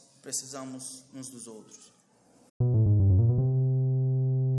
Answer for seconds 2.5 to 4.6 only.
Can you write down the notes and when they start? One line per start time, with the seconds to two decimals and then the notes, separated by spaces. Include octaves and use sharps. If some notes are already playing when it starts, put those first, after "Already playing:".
2.60 B2
2.74 A2
2.86 G#2
3.00 G2
3.10 F#2
3.18 A#2
3.29 B2
3.38 C3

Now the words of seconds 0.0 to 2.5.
precisamos uns dos outros.